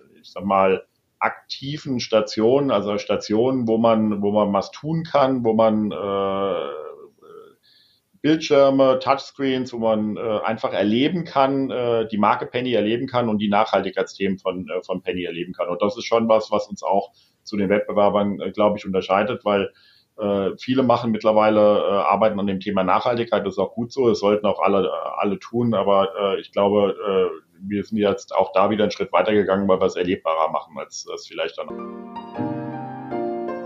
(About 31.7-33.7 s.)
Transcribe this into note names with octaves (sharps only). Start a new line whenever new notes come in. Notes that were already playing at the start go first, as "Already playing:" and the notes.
Already playing: G3 A#3 F4 C6
D6
A#5
C3 D#3 A#3 D4 G#5
G5
F3 A#3 D4 F4 F5
C5